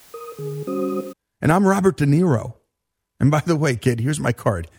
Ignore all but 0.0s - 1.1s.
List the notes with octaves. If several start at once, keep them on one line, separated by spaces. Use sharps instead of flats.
A#4 D#6
D3 G#4
G3 C#4 F#4 C5 D#6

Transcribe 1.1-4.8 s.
And I'm Robert De Niro. And by the way, kid, here's my card.